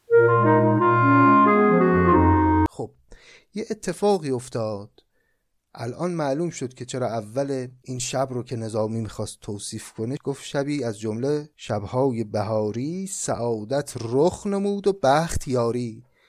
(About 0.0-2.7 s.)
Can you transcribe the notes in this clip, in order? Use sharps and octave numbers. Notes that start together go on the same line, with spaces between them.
A#2 A#4
F4
G#3
D#4
A#2
D#4
A#2 F4
C#4
G#3
B3 G#4
F3
F#4
F2
F4
F2 D#4
F2